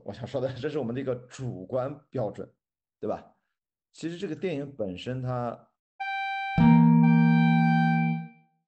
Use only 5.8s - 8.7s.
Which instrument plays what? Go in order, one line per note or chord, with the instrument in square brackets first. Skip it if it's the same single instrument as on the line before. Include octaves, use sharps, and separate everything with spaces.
[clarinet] G5
[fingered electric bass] E3 A#3
[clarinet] G5